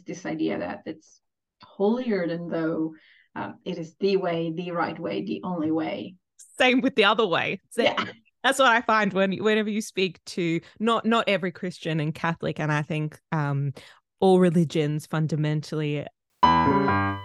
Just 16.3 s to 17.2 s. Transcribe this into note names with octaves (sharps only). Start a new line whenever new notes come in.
E2 B5
C#3 G3
G2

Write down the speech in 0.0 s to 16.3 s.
this idea that it's holier than though um, it is the way, the right way, the only way. Same with the other way. Yeah. That's what I find when whenever you speak to not not every Christian and Catholic, and I think um, all religions fundamentally